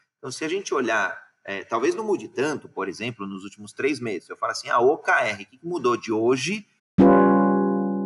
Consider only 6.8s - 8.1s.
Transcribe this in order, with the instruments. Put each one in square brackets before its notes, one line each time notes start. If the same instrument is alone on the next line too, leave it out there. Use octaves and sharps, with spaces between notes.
[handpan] G3 C#4 F4 B4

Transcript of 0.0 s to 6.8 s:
Então, se a gente olhar, é, talvez não mude tanto, por exemplo, nos últimos três meses, eu falo assim, a OKR, o que mudou de hoje,